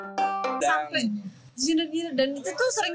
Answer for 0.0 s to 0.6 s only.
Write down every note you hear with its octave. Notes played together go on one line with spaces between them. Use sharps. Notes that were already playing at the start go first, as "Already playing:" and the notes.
Already playing: G3
G4
C4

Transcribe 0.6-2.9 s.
sampai zina-zina dan itu tuh sering